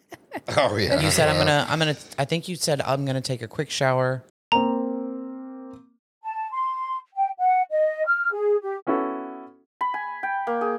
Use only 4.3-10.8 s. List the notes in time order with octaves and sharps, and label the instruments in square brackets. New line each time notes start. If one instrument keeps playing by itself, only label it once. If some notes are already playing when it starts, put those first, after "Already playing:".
[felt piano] A#3 C4 [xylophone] A#5
[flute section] A5
C6
G5
F#5
D#5
F6
G#4
G4
[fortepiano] B3 C#4 E4 F#4 A4
[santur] B5
G#5
G5
A#3
G#4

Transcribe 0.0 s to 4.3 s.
Like, oh yeah. You said I'm gonna, I'm gonna. I think you said I'm gonna take a quick shower.